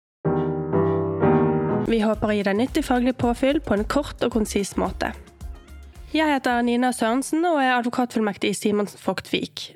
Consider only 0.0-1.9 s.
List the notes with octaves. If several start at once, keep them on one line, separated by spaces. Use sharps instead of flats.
E2 D#3 G3
G2 E3 G3
E2 D#3 G3 A#3
B2 G#3